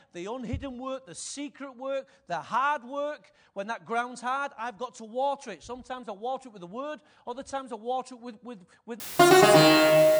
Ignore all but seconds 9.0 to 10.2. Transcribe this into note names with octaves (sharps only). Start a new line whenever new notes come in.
F4
F#4
G#3
D#3